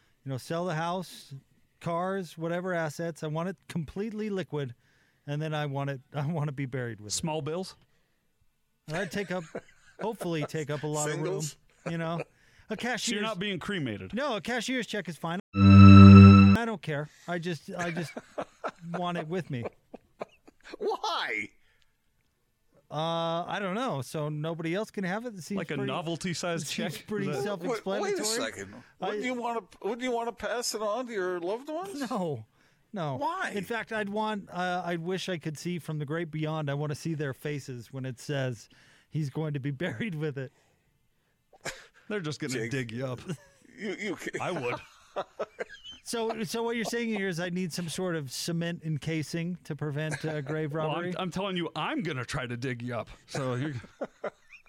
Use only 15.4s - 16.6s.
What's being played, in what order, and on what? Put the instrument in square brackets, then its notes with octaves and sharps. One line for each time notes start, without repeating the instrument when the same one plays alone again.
[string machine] G2 E6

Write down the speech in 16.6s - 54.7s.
I don't care. I just, I just want it with me. Why? Uh, I don't know. So nobody else can have it. it seems Like a pretty, novelty-sized seems check? Pretty that- self-explanatory. wait a second. Wouldn't you want to? Wouldn't you want to pass it on to your loved ones? No, no. Why? In fact, I'd want. Uh, I wish I could see from the great beyond. I want to see their faces when it says he's going to be buried with it. They're just going to dig you up. You, you. I would. So, so what you're saying here is I need some sort of cement encasing to prevent uh, grave Well, robbery. I'm, I'm telling you, I'm going to try to dig you up. So you're,